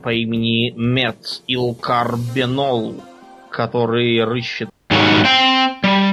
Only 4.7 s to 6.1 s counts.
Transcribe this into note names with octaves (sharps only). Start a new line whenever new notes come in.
G#2 D#3 F#3 G3 C#4
C4 G5
G3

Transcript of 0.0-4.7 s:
по имени Мет Илкарбенол который рыщет